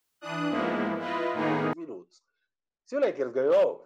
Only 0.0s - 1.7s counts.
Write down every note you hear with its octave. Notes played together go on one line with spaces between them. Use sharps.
E3 D4 D#6 F#6
G#2 F3 G#3 A#3 B3 E4
E4 F4 B4 D#5
A2 D#3 A#3 B3 D#4 G#4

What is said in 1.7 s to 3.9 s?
minutos. Se o Lakers ganhou,